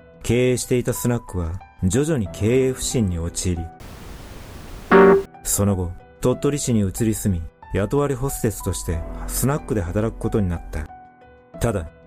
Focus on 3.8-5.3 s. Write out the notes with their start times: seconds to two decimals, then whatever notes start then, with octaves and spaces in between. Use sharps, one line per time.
4.92 F#3 A#3 D4 G4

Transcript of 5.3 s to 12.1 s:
その後、鳥取市に移り住み、雇われホステスとしてスナックで働くことになった。ただ、